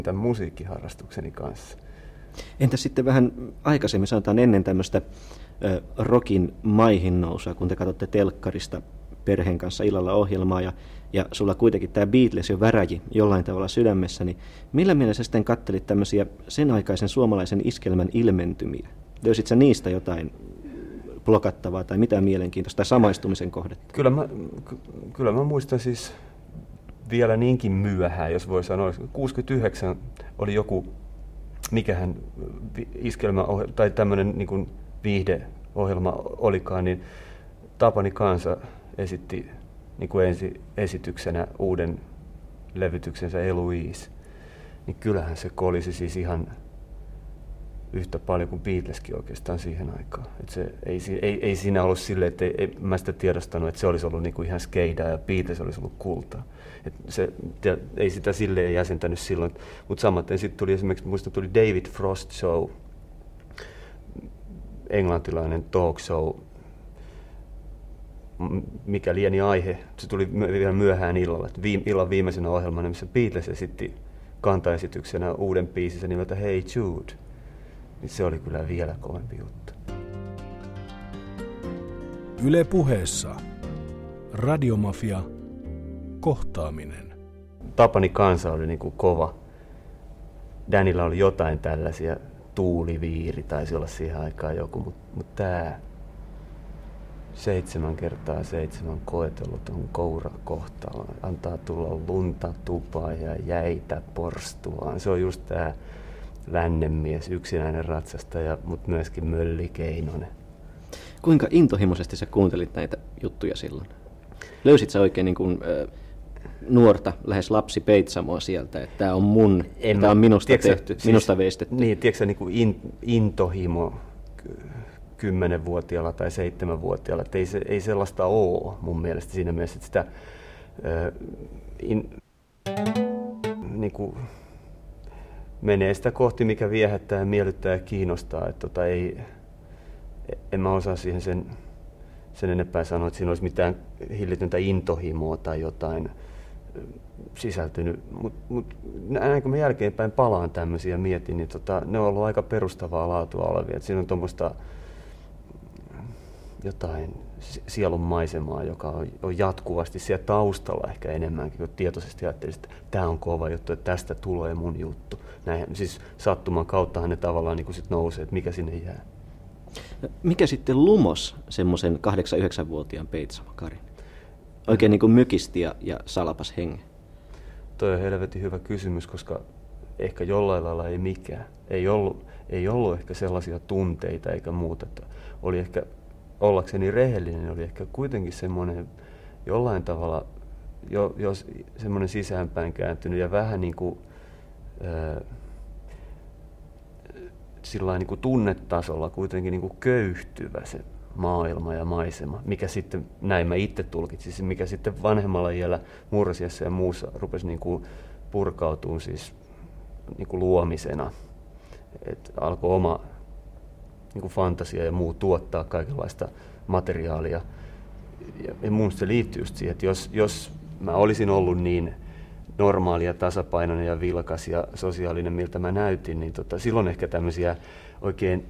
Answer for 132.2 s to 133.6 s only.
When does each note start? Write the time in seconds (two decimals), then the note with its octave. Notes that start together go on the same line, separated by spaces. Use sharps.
132.66 G3
132.77 G#3
132.86 A3
132.95 B3
133.44 A3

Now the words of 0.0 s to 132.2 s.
tämän musiikkiharrastukseni kanssa. Entä sitten vähän aikaisemmin, sanotaan ennen tämmöistä rokin maihin nousua, kun te katsotte telkkarista perheen kanssa illalla ohjelmaa ja, ja sulla kuitenkin tämä Beatles jo väräji jollain tavalla sydämessä, niin millä mielessä sitten kattelit tämmöisiä sen aikaisen suomalaisen iskelmän ilmentymiä? Löysit sä niistä jotain blokattavaa tai mitään mielenkiintoista tai samaistumisen kohdetta? Kyllä mä, kyllä mä muistan siis vielä niinkin myöhään, jos voi sanoa. 69 oli joku, mikähän iskelmä tai tämmöinen niin viihdeohjelma olikaan, niin Tapani Kansa esitti niin kuin ensi esityksenä uuden levytyksensä Eloise, niin kyllähän se kolisi siis ihan yhtä paljon kuin Beatleskin oikeastaan siihen aikaan. Et se, ei, ei, ei siinä ollut silleen, että ei, ei, mä sitä tiedostanut, että se olisi ollut niinku ihan skeidaa ja Beatles olisi ollut kultaa. Et se, te, ei sitä silleen jäsentänyt silloin. Mutta samaten sitten tuli esimerkiksi, muista tuli David Frost Show, englantilainen talk show, mikä lieni aihe. Se tuli vielä myöhään illalla. Viim, illan viimeisenä ohjelmana, missä Beatles esitti kantaesityksenä uuden biisinsä nimeltä Hey Jude. Niin se oli kyllä vielä kovempi juttu. Yle puheessa. Radiomafia. Kohtaaminen. Tapani kansa oli niin kuin kova. Danilla oli jotain tällaisia, tuuliviiri, taisi olla siihen aikaan joku, mutta mut tämä, seitsemän kertaa seitsemän koetellut on koura kohtaan. Antaa tulla lunta tupaa ja jäitä porstuaan. Se on just tämä lännenmies, yksinäinen ratsastaja, mutta myöskin Mölli Keinonen. Kuinka intohimoisesti sä kuuntelit näitä juttuja silloin? Löysit sä oikein niin kuin, äh, nuorta, lähes lapsi Peitsamoa sieltä, että tämä on mun, tämä on minusta tiedätkö, tehty, siis, minusta veistetty? Niin, tiedätkö niin kuin in, intohimo kymmenenvuotiaalla tai seitsemänvuotiaalla, että ei, se, ei sellaista ole mun mielestä siinä mielessä, että sitä äh, in,